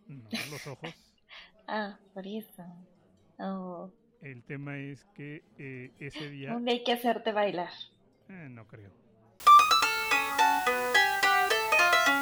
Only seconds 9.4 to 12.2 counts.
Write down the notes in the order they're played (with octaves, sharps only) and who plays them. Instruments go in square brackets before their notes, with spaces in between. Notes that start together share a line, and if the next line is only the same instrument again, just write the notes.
[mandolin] D6
D#6
E6
A4 F6
C#4 D#6
F#4 A5
B3
G4 G#5
G4 F#5
A4 E5
D#5
F4
E5
C#4